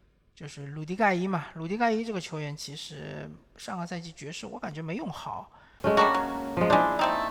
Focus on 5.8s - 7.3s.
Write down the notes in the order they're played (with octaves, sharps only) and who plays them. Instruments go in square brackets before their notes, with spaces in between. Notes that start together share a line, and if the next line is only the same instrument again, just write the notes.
[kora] G#3 A3 C#4
[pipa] G3 D4 F#4 [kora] A#3
[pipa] F#3
[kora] F3 G#3
[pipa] G#3 C5 [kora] D4 E4
[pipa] A3 C4 D#4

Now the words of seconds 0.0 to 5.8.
就是鲁迪盖伊嘛。鲁迪盖伊这个球员其实上个赛季爵士我感觉没用好。